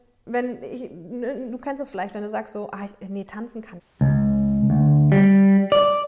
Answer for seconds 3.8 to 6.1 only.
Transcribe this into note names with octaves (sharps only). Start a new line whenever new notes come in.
C#2
D2
G3
D5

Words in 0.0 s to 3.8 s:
wenn ich, du kennst das vielleicht, wenn du sagst so, ah, ich, nee, tanzen kann